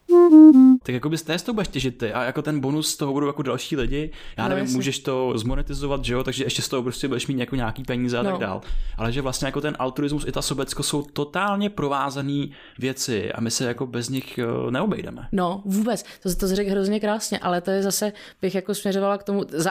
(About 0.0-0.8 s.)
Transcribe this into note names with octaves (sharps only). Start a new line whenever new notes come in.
F4
D#4
C4